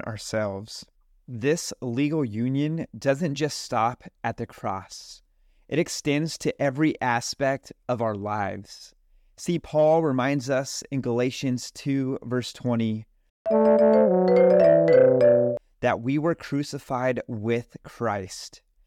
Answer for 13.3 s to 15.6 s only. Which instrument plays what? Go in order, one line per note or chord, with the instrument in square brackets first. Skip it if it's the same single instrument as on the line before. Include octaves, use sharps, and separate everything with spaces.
[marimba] E5
[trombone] A3 [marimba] D5
[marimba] D5
[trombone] A3 [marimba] D5
[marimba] C5
[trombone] F#3
[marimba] B4
C5
D5
E5
[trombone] E3 [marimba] D5
[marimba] B4
[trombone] C3 [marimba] C5
[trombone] B2 [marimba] D5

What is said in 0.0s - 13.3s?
ourselves. This legal union doesn't just stop at the cross, it extends to every aspect of our lives. See, Paul reminds us in Galatians 2, verse 20,